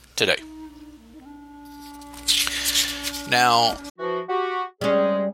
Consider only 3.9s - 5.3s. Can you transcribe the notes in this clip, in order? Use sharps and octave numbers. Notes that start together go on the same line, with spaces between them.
E3 F3 F#4
F#4 G4
C3 G3 G#3 C#4 G#4